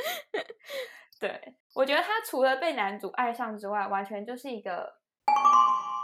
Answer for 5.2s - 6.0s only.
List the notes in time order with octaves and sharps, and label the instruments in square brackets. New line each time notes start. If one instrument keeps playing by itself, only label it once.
[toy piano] G#5
C#6
D6
C6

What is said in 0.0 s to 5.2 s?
对，我觉得他除了被男主爱上之外，完全就是一个